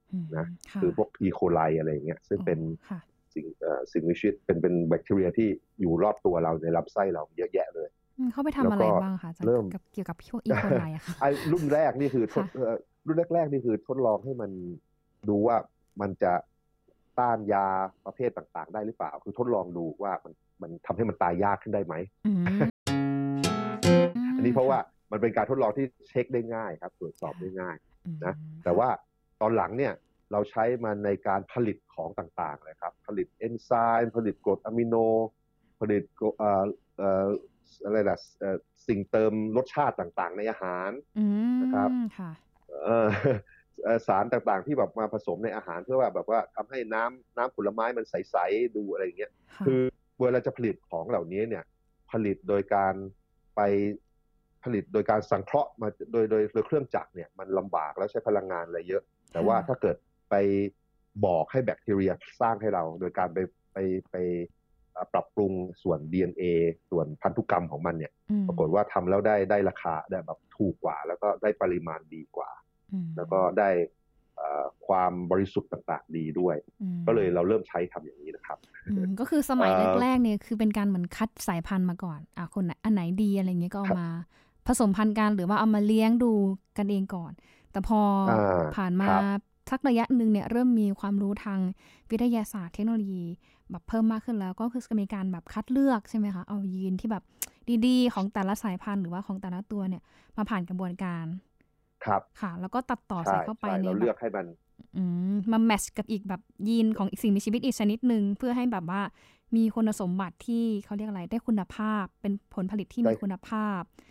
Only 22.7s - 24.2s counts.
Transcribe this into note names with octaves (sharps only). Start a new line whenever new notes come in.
C#3
B2 G#3 A3
B2 F3 C4